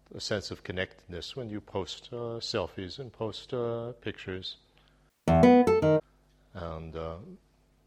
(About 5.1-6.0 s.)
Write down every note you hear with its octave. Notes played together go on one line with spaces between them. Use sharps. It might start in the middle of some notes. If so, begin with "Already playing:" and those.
E2
B3
A4
D#3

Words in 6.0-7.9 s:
And, uh,